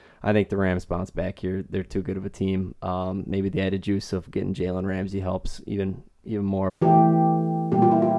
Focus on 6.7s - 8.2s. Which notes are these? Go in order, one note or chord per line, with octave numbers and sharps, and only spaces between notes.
E3 A3 G4
A#2 G3 A#3 G4
F4
E4
F4